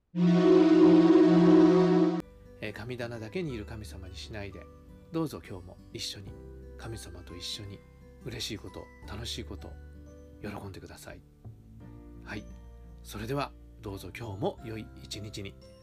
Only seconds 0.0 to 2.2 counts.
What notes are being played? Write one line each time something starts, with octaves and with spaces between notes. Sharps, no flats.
F3 D#4 E4 F#4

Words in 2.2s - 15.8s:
え神棚だけにいる神様にしないで。どうぞ今日も一緒に神様と一緒に嬉しいこと楽しいこと喜んでください。はい。それではどうぞ今日も良い一日に。